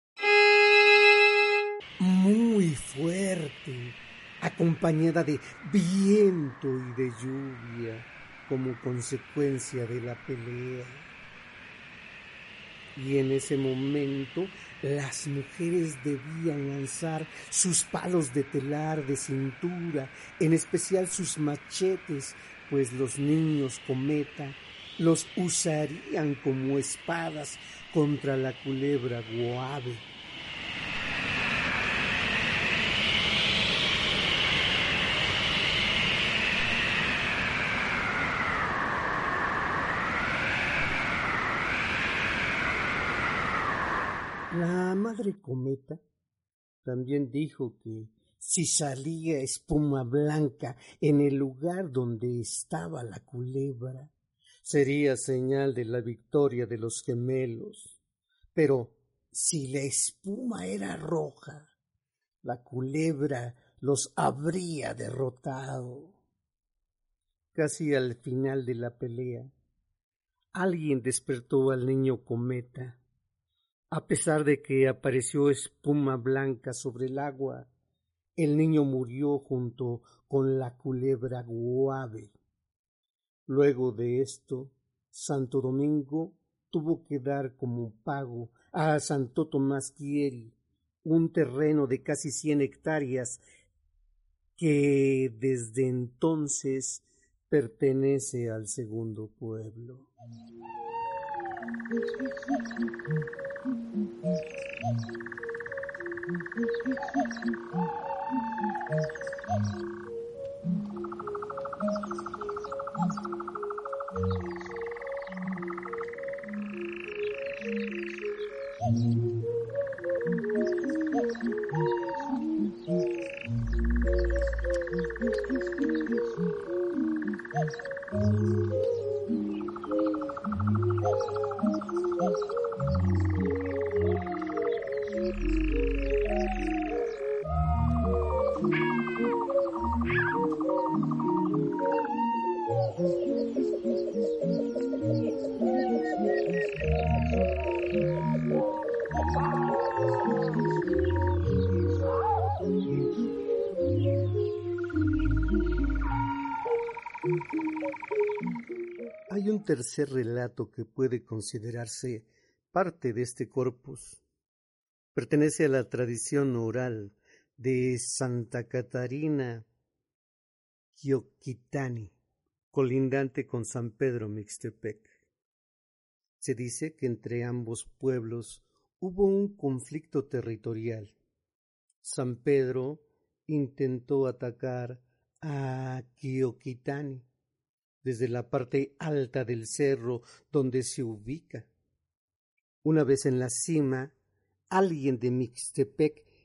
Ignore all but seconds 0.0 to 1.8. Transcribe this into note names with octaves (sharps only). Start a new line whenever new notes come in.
G#4 E6